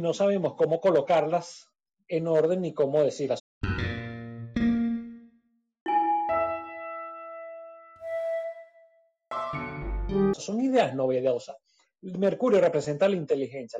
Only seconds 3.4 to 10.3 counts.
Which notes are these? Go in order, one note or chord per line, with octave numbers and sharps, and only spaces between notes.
F#2
A#2
A#3
E4 G#5
E5
E5
E5 C6 D6
B1 D3 C#7
G1 F3
D#3 G3 G4 G#4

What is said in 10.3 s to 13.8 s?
Son ideas novedosas. Mercurio representa la inteligencia,